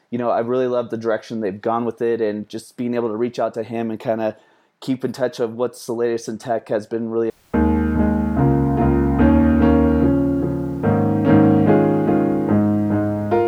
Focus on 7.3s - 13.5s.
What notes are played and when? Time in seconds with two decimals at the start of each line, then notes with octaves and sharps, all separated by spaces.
7.54 D#2 D#3 G#3
7.95 D#2 D#3 G#3
8.36 C#2 C#3 A#3 F4
8.77 C#2 C#3 A#3 F4
9.19 D#2 D#3 A#3 C#4
9.60 D#2 D#3 A#3 C#4
10.01 C#3 F3 C#4
10.42 C#3 F3 C#4
10.83 G#2 D#3 A#3 C#4
11.25 G#2 D#3 A#3 C#4
11.66 D#3 G#3 C#4 F4 G#4
12.07 D#3 G#3 C#4 F4 G#4
12.48 G#2 G#3 D#4
12.90 G#2 G#3 D#4
13.31 F4 A#4